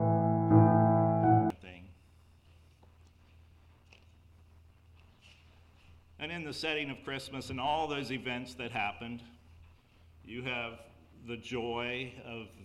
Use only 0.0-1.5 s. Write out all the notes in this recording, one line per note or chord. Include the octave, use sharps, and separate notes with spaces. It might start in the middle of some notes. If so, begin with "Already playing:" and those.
Already playing: A2 E3
A2 E3
A2 E3 F#5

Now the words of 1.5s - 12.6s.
of thing. And in the setting of Christmas and all those events that happened, you have the joy of